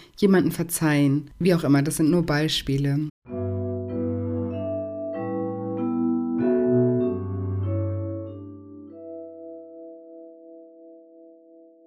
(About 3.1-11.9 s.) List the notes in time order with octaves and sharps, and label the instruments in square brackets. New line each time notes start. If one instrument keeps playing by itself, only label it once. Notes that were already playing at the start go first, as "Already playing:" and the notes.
[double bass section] G2 [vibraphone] B3 F#4 B4 E5
[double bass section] G2 [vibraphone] G3 B3 E4 B4
[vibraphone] D4 A4 E5
[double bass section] A2 [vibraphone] G3 C#4 E4 B4
[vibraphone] G3 B3 E4
[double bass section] C#3 [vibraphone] B3 F#4 A4 E5
[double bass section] B2
[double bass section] G2 [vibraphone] F#3 C#4 G4
[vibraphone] C#4 E4 A4 C#5
A3 D4 G4
E4 B4 E5